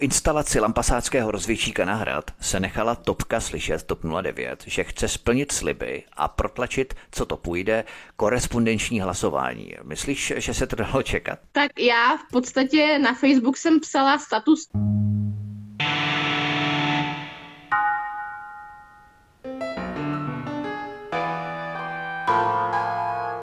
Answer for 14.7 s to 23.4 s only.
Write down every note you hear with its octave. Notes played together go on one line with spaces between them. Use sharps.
G#2
D3 E3
G#5 C6 D#6 F6 F#6 A#6
C4
E5
B1
D3
E6
B2
D4
G#4
E3 B3 D5 F5
G5 C6 D6
A2 F3 A#3 A4 B5
G#5 B5